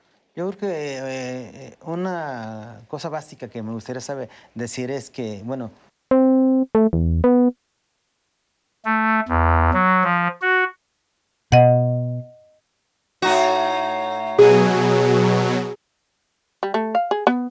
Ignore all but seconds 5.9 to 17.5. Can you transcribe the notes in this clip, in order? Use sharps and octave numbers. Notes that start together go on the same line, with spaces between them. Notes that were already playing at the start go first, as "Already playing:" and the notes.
C4
A3
E2
B3
A3
E2
F#3
F3
F#4
B2 D#5 F#5
A2 D#4 F#4
B2 F#3 G#4
G3
A3
F5
G#4
B3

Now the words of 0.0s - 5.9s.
Yo creo que eh, una cosa básica que me gustaría saber, decir es que, bueno,